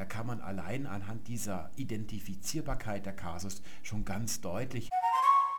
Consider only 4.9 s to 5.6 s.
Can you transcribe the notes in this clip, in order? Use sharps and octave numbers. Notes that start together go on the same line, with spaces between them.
F#5
A#5
C6
C#6